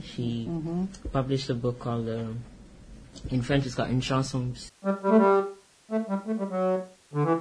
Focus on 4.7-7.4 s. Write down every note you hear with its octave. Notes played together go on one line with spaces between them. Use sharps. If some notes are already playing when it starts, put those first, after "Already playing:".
G3
G3
A3
G3
A3
G3
A3
G3
F#3
D3
E3